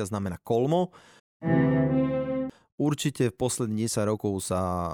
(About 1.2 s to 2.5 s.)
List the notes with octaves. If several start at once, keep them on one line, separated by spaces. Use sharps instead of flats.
D2 C3 E3
C4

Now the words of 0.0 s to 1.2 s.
znamená kolmo.